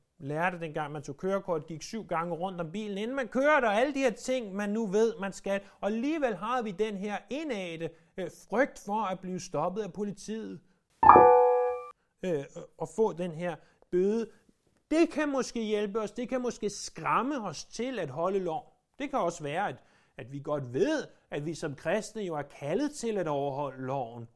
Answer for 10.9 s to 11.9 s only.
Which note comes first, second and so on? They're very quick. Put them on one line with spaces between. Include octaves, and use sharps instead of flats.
A5 G#5 D6 F#5 B4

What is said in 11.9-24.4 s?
øh, og få den her bøde, det kan måske hjælpe os, det kan måske skræmme os til at holde lov. Det kan også være, at, at vi godt ved, at vi som kristne jo er kaldet til at overholde loven,